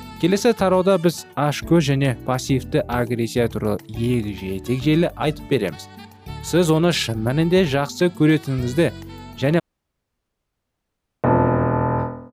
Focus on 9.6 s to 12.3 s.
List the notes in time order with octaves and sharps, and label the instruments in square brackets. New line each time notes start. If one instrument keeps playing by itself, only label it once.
[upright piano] E1 F2